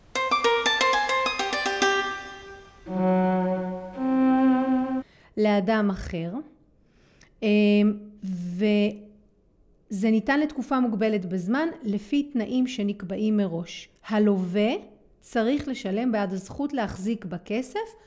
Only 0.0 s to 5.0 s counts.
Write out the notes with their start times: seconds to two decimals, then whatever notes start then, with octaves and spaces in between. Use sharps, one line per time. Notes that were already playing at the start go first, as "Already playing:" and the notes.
0.15 C5
0.31 D6
0.44 A#4
0.66 A5
0.81 C5
0.93 G#5
1.09 C5
1.26 D#6
1.39 G4
1.53 D5
1.66 G4
1.82 G4
2.90 F#3
3.99 C4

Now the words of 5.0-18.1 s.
לאדם אחר, אה, וזה ניתן לתקופה מוגבלת בזמן לפי תנאים שנקבעים מראש. הלווה צריך לשלם בעד הזכות להחזיק בכסף